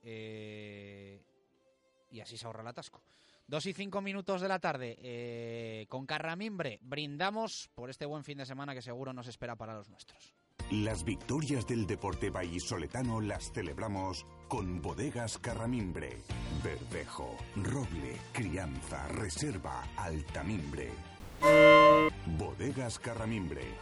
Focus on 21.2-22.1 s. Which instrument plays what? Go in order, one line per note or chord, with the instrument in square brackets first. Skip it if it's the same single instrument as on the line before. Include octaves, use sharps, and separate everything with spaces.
[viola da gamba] D#3 [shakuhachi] D5 [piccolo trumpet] C6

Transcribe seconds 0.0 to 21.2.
Eh, y así se ahorra el atasco. Dos y cinco minutos de la tarde, eh, con Carramimbre, brindamos por este buen fin de semana que seguro nos espera para los nuestros. Las victorias del deporte vallisoletano las celebramos con bodegas Carramimbre. Verdejo, roble, crianza, reserva, altamimbre.